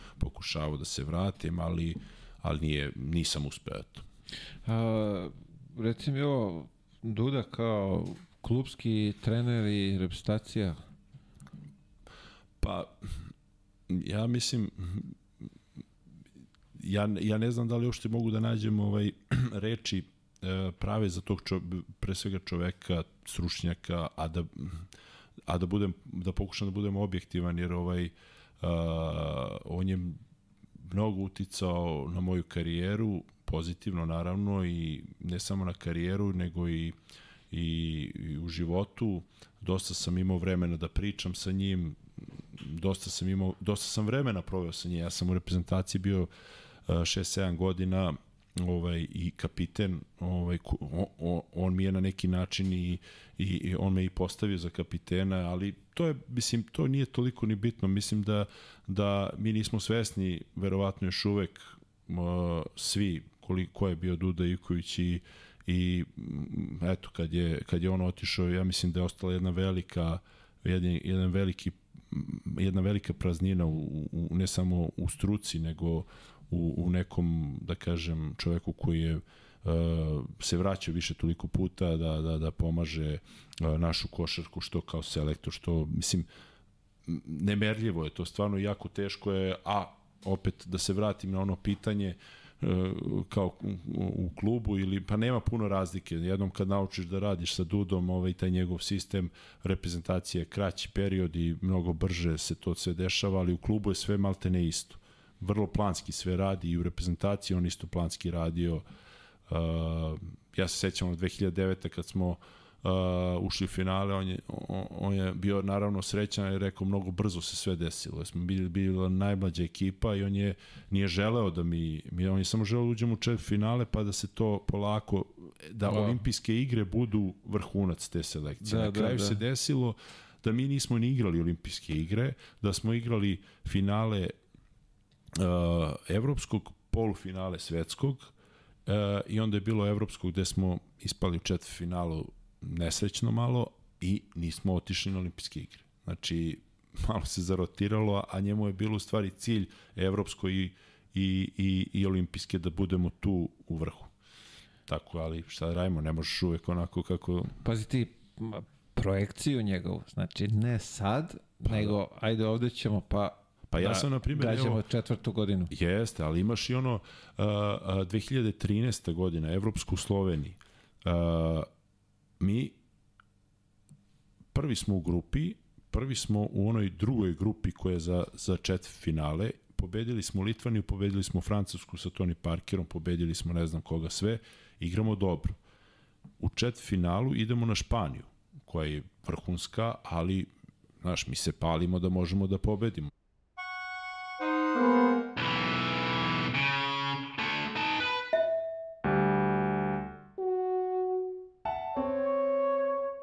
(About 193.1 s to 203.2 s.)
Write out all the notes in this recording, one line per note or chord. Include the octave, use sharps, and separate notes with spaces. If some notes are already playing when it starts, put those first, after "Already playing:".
F#5 C#6
D#4 C5 F#5
G#3 A#3 B3
B1 E3
C#3
D3 A3
D#4 A5
B4
E5
D2 G3
F#4
E5 F#5 A5
C4 C#5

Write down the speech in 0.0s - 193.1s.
pokušavao da se vratim, ali, ali nije, nisam uspeo. A, reci mi ovo, Duda kao klubski trener i reprezentacija? Pa, ja mislim, ja, ja ne znam da li uopšte mogu da nađem ovaj reči e, prave za tog čo, pre svega čoveka, stručnjaka, a da a da budem da pokušam da budem objektivan jer ovaj uh, on je mnogo uticao na moju karijeru pozitivno naravno i ne samo na karijeru nego i i, i u životu. Dosta sam imao vremena da pričam sa njim dosta sam imao dosta sam vremena proveo sa njim. Ja sam u reprezentaciji bio 6-7 godina ovaj i kapiten ovaj on, on mi je na neki način i, i, i on me i postavio za kapitena ali to je mislim to nije toliko ni bitno. Mislim da da mi nismo svesni verovatno još uvek uh, svi koliko ko je bio Duda Ivković i i eto kad je kad je on otišao ja mislim da je ostala jedna velika jedan, jedan veliki jedna velika praznina u, u, ne samo u struci nego u, u nekom, da kažem, čoveku koji je uh, se vraća više toliko puta da, da, da pomaže uh, našu košarku što kao selektor, što mislim nemerljivo je to, stvarno jako teško je, a opet da se vratim na ono pitanje uh, kao u klubu ili pa nema puno razlike. Jednom kad naučiš da radiš sa Dudom, ovaj taj njegov sistem reprezentacije kraći period i mnogo brže se to sve dešava, ali u klubu je sve malte ne isto vrlo planski sve radi i u reprezentaciji on isto planski radio. Uh, ja se sećam od 2009. kad smo uh, ušli u finale, on je, on, on je bio naravno srećan i rekao mnogo brzo se sve desilo. Smo bili, bili najmlađa ekipa i on je nije želeo da mi, mi on je samo želeo da uđemo u čet finale pa da se to polako, da wow. olimpijske igre budu vrhunac te selekcije. Da, Na kraju da, da. se desilo da mi nismo ni igrali olimpijske igre, da smo igrali finale uh, evropskog polufinale svetskog uh, i onda je bilo evropskog gde smo ispali u četvrfinalu nesrećno malo i nismo otišli na olimpijske igre. Znači, malo se zarotiralo, a njemu je bilo u stvari cilj evropsko i, i, i, i olimpijske da budemo tu u vrhu. Tako, ali šta da radimo, ne možeš uvek onako kako... Pazi ti, projekciju njegovu, znači ne sad, pa, nego da. ajde ovde ćemo, pa Pa ja da, sam, na primjer... Gađamo evo, četvrtu godinu. Jeste, ali imaš i ono uh, uh, 2013. godina, Evropsku Sloveniji. Uh, mi prvi smo u grupi, prvi smo u onoj drugoj grupi koja je za, za četiri finale, pobedili smo Litvaniju, pobedili smo Francusku sa Tony Parkerom, pobedili smo ne znam koga sve, igramo dobro. U četiri finalu idemo na Španiju, koja je vrhunska, ali znaš, mi se palimo da možemo da pobedimo.